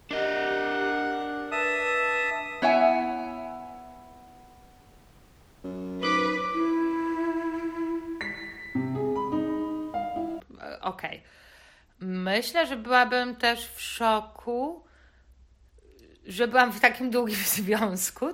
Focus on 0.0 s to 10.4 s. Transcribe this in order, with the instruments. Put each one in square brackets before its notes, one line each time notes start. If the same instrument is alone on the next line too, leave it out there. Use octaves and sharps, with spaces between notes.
[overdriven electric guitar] D4 D#5 [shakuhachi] G4 [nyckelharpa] A#4 F#5
[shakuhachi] B4 [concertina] E5 A5 D#6
[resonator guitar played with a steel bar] B3 E4 C#5 E5 F#5 G#5
[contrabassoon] F#2
[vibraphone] D#4 C5 [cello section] B4 [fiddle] D6
[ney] E4
[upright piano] B6
C3
G#4
B5
D#4
F5
E4